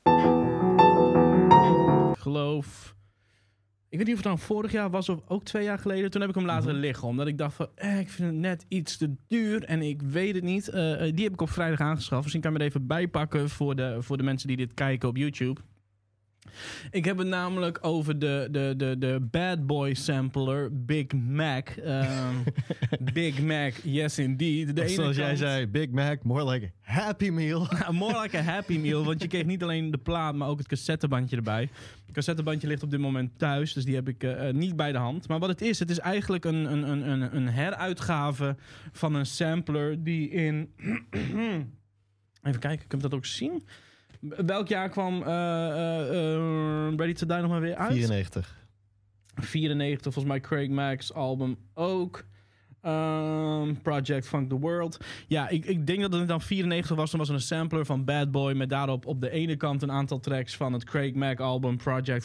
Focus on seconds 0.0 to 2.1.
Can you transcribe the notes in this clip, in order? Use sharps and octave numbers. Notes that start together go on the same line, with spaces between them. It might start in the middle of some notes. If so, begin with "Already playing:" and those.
E2 A5
E2
B2
F#3
E2 A5
E2
E2
F#3
D2 A#5
E3
D2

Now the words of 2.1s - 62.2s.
geloof... Ik weet niet of het dan vorig jaar was of ook twee jaar geleden. Toen heb ik hem laten liggen. Omdat ik dacht van, eh, ik vind het net iets te duur. En ik weet het niet. Eh, eh, die heb ik op vrijdag aangeschaft. Misschien kan ik me er even bijpakken voor de, voor de mensen die dit kijken op YouTube. Ik heb het namelijk over de, de, de, de Bad Boy sampler Big Mac. Ehm, Big Mac, yes indeed. De zoals jij kant- zei, Big Mac, more like a Happy Meal. More like a happy meal. Want je kreeg niet alleen de plaat, maar ook het cassettebandje erbij. Het cassettebandje ligt op dit moment thuis. Dus die heb ik eh, eh, niet bij de hand. Maar wat het is, het is eigenlijk een, een, een, een, een heruitgave van een sampler die in... Even kijken, kun je dat ook zien? Welk jaar kwam eh, eh, eh, Ready to Die nog maar weer uit? 94. 94, volgens mij Craig Mack's album ook. Ehm, Project Funk the World. Ja, ik, ik denk dat het dan 94 was. Dan was er een sampler van Bad Boy. Met daarop op de ene kant een aantal tracks van het Craig Mack album Project